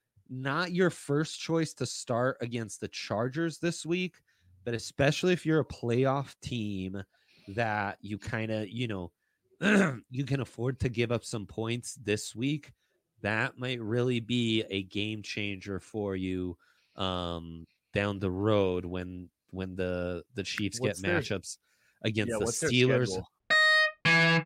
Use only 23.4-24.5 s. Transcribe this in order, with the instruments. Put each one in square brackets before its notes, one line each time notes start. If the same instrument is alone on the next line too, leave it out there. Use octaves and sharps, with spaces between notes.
[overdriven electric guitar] D#5
E3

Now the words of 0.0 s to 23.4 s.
not your first choice to start against the Chargers this week, but especially if you're a playoff team that you kind of, you know, you can afford to give up some points this week, that might really be a game changer for you um down the road when when the the Chiefs What's get their- matchups against Yeah, the Steelers.